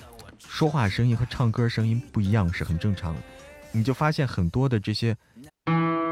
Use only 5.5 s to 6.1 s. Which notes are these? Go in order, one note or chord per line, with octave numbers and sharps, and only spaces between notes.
E3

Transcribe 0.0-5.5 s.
说话声音和唱歌声音不一样是很正常的，你就发现很多的这些，